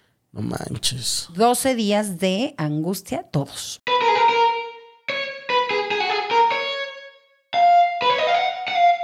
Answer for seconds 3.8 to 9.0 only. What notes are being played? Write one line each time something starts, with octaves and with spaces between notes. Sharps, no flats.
B4
A#4
G#4
A#4
A#4
C#5
B4
G#4
G#4
F#4
G#4
A#4
C#5
F5
B4
C#5
D#5
F5
F#5
F#5
F5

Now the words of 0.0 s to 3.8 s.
No manches. 12 días de angustia, todos.